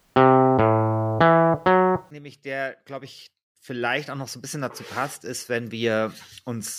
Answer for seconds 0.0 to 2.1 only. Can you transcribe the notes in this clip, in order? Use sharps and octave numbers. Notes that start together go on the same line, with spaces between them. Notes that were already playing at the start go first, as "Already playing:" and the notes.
C3
A2
E3
F#3